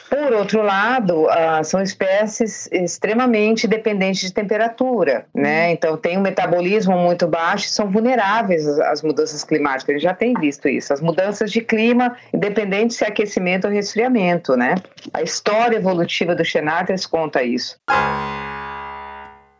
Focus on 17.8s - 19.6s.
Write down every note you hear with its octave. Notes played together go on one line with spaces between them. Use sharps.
C#2 C5 G#5 F6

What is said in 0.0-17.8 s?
Por outro lado, uh, são espécies extremamente dependentes de temperatura, né? Uhum. Então tem um metabolismo muito baixo e são vulneráveis às mudanças climáticas. A gente já tem visto isso. As mudanças de clima, independente se é aquecimento ou resfriamento, né? A história evolutiva do Xenartes conta isso.